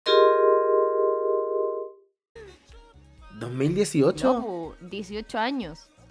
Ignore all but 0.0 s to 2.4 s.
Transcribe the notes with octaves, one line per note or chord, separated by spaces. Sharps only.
F4 G4 G#4 A#4 D#5 C6